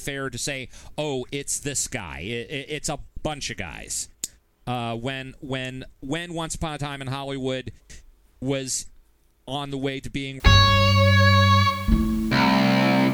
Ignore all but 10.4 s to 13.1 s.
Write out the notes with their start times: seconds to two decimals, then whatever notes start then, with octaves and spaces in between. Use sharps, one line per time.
10.46 G2 C#5
11.88 A3 E4
12.32 C2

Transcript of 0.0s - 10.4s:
fair to say, oh, it's this guy. It, it, it's a bunch of guys. Uh, when when when Once Upon a Time in Hollywood was on the way to being